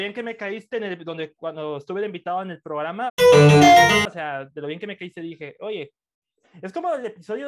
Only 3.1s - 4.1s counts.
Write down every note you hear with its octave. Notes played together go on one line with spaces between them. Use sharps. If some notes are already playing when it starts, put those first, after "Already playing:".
B4
D3
D3
F4
A#4
G#3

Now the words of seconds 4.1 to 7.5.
o sea, de lo bien que me caíste dije, oye, es como el episodio